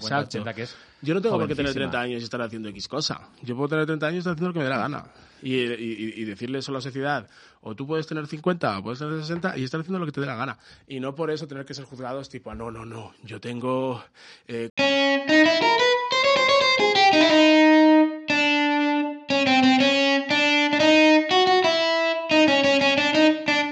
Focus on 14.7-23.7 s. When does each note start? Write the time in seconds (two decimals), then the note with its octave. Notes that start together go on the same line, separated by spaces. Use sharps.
14.79 C#4
15.29 D#4
15.46 E4
15.62 A#4
15.80 B4
16.12 C5
16.24 C#5
16.37 C5
16.49 C#5
16.61 C5
16.80 G#4
16.96 G4
17.13 D#4
17.21 E4
17.29 D#4
18.30 D4
19.30 C#4
19.47 C4
19.63 C4
19.80 C#4
20.31 D4
20.73 D4
20.80 D#4
21.31 F#4
21.47 F#4
21.64 E4
22.31 D#4
22.48 C#4
22.64 C#4
22.81 C#4
22.98 D4
23.15 D#4
23.48 D4